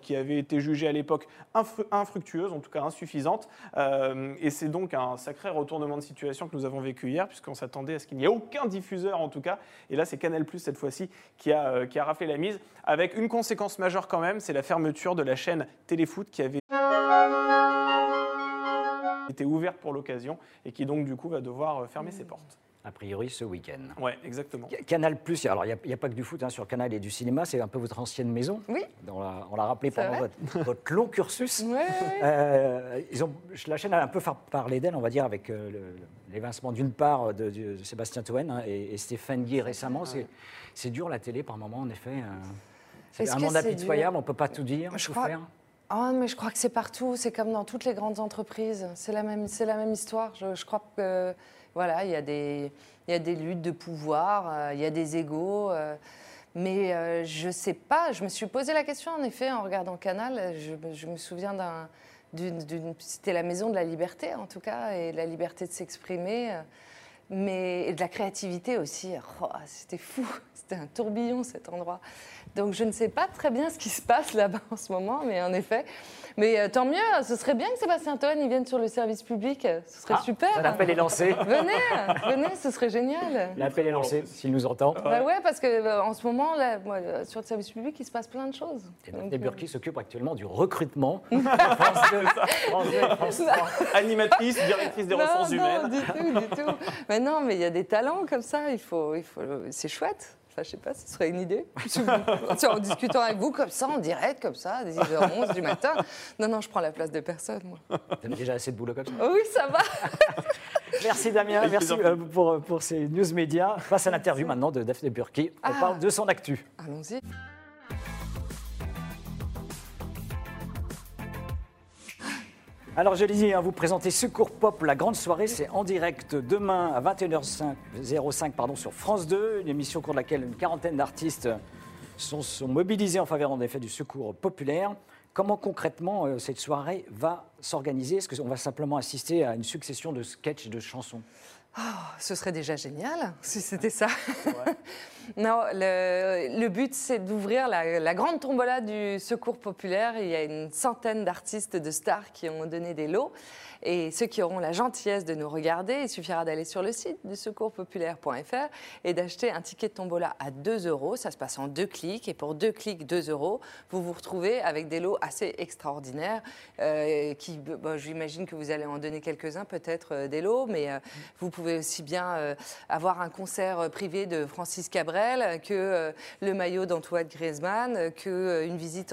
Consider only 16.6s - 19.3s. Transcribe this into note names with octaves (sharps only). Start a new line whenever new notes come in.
C#4 C#5
G#4 D#5
G#4 F#5
C#4
C#4 G#5
G#4
G#4 A#5
C#4
C6
C#4
C#6
G#4
G#4 C6
C#4 G#5
C#4 F#5